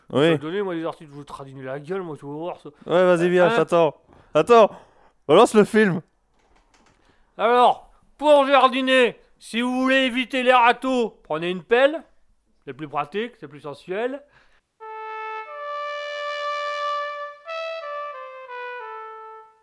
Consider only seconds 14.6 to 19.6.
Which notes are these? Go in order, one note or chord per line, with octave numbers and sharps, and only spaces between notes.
A4
D5
E5
D5
C5
B4
A4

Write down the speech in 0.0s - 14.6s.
Oui. Donnez moi des artistes, je vous tradiner la gueule, moi tu vas voir ça. Ouais, vas-y, viens, Hein? j'attends. Attends, relance le film. Alors, pour jardiner, si vous voulez éviter les râteaux, prenez une pelle. C'est plus pratique, c'est plus sensuel.